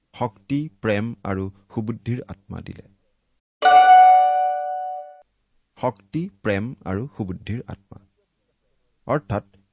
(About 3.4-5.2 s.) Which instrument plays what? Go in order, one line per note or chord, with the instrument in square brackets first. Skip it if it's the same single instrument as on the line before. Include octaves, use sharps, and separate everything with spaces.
[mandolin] D5 F#5